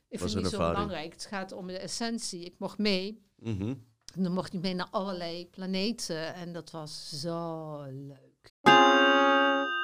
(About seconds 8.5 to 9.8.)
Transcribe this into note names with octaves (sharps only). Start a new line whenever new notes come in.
C4 C#4 F4 G#4 D#6 G6 F7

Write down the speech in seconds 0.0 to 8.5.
Ik was vind het niet zo belangrijk. Het gaat om de essentie. Ik mocht mee. Mhm. En dan mocht ik mee naar allerlei planeten. En dat was zo leuk.